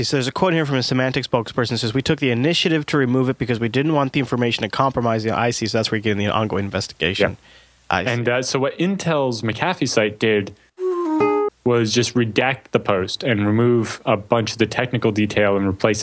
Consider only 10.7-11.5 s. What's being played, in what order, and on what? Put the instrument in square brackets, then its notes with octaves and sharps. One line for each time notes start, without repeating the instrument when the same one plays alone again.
[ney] F#4
F4
D#4
[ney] D4 [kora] G#4